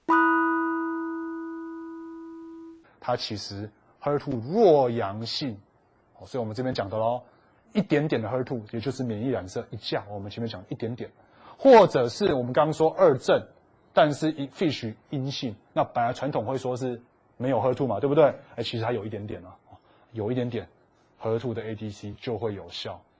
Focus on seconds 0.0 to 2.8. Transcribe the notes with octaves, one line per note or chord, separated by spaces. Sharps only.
E4 B5 D#6 F#6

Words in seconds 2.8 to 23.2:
它其实 HER2 弱阳性，所以我们这边讲的喽，一点点的 HER2，也就是免疫染色一价，我们前面讲一点点，或者是我们刚刚说二正，但是 FISH 阴性，那本来传统会说是 没有 HER2 嘛，对不对？哎，其实还有一点点啊。有一点点，HER2 的 ADC 就会有效。